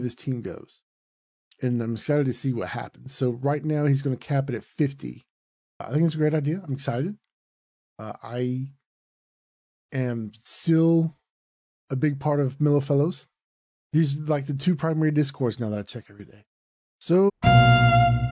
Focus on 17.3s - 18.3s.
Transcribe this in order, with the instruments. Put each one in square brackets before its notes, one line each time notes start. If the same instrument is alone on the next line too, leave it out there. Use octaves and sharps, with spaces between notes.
[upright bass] B1 A#2 [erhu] F5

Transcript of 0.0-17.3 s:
this team goes, and I'm excited to see what happens. So right now he's going to cap it at 50. I think it's a great idea. I'm excited. Uh, I am still a big part of Mellow Fellows. These are like the two primary Discords now that I check every day. So